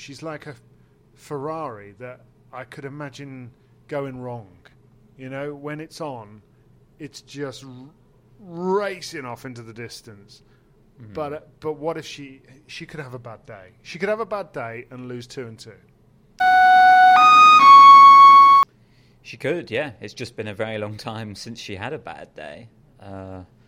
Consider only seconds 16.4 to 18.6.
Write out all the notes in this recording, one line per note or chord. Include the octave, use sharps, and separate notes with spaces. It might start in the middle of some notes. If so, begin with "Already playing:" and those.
Already playing: F#5
D#6
C#6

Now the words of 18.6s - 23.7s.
She could, yeah. It's just been a very long time since she had a bad day. Uh,